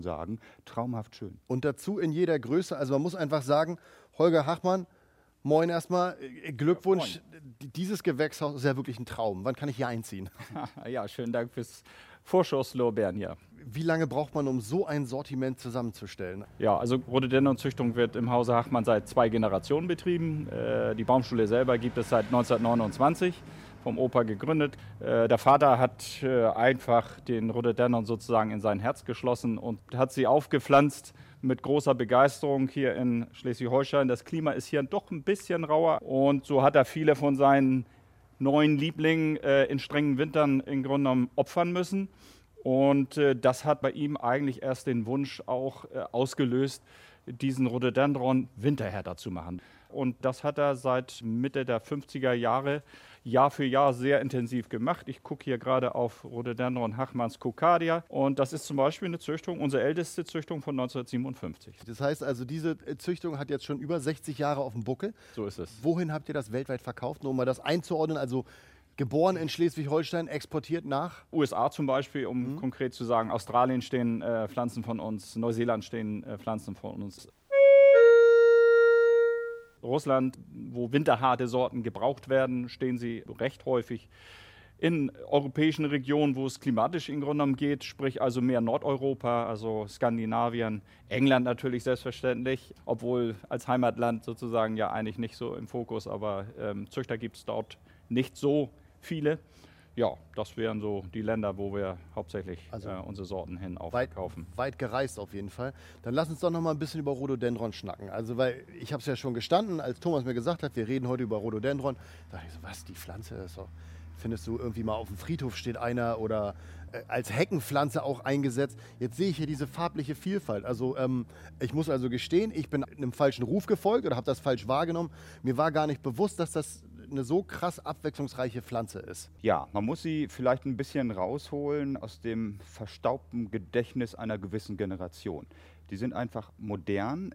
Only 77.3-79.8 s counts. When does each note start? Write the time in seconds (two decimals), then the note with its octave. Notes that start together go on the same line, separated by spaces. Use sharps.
77.52 C#5
77.94 A#4